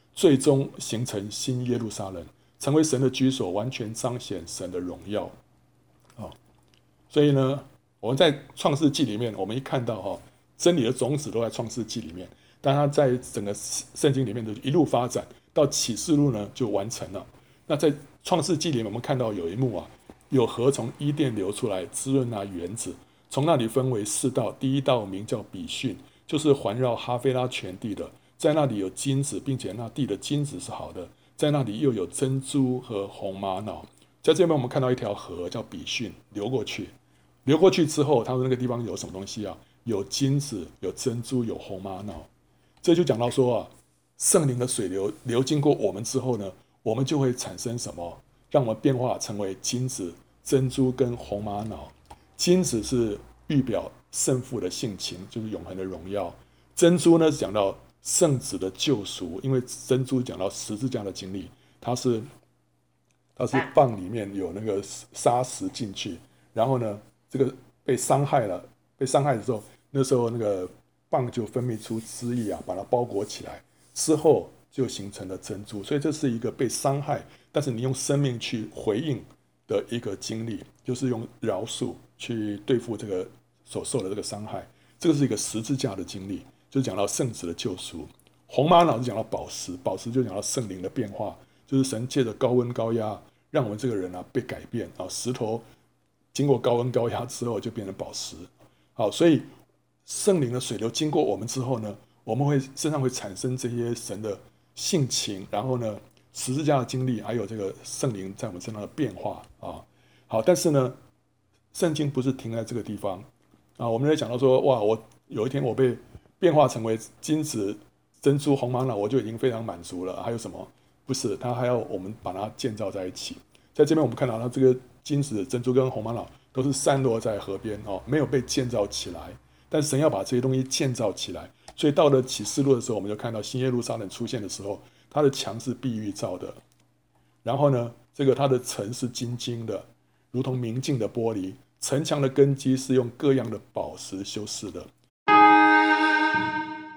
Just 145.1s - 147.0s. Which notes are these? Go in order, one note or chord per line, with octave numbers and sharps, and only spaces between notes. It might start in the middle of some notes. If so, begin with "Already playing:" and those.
D#4 G#4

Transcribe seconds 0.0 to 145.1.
最终形成新耶路撒冷，成为神的居所，完全彰显神的荣耀。啊，所以呢，我们在创世纪里面，我们一看到哈，真理的种子都在创世纪里面，但它在整个圣经里面的一路发展到启示录呢，就完成了。那在创世纪里面，我们看到有一幕啊。有河从伊甸流出来，滋润那园子。从那里分为四道，第一道名叫比逊，就是环绕哈菲拉全地的。在那里有金子，并且那地的金子是好的。在那里又有珍珠和红玛瑙。在这边我们看到一条河叫比逊流过去，流过去之后，他说那个地方有什么东西啊？有金子，有珍珠，有红玛瑙。这就讲到说啊，圣灵的水流流经过我们之后呢，我们就会产生什么？让我们变化成为金子、珍珠跟红玛瑙。金子是预表圣父的性情，就是永恒的荣耀；珍珠呢讲到圣子的救赎，因为珍珠讲到十字架的经历，它是它是蚌里面有那个沙石进去，然后呢，这个被伤害了，被伤害的时候，那时候那个蚌就分泌出汁液啊，把它包裹起来，之后就形成了珍珠。所以这是一个被伤害。但是你用生命去回应的一个经历，就是用饶恕去对付这个所受的这个伤害，这个是一个十字架的经历，就讲到圣子的救赎。红玛瑙是讲到宝石，宝石就讲到圣灵的变化，就是神借着高温高压，让我们这个人啊被改变啊，石头经过高温高压之后就变成宝石。好，所以圣灵的水流经过我们之后呢，我们会身上会产生这些神的性情，然后呢，十字架的经历，还有这个圣灵在我们身上的变化啊，好，但是呢，圣经不是停在这个地方啊。我们在讲到说，哇，我有一天我被变化成为金子、珍珠、红玛瑙，我就已经非常满足了。还有什么？不是，他还要我们把它建造在一起。在这边我们看到，它这个金子、珍珠跟红玛瑙都是散落在河边哦，没有被建造起来。但神要把这些东西建造起来，所以到了启示录的时候，我们就看到新耶路撒冷出现的时候。它的墙是碧玉造的，然后呢，这个它的城是金晶的，如同明镜的玻璃。城墙的根基是用各样的宝石修饰的。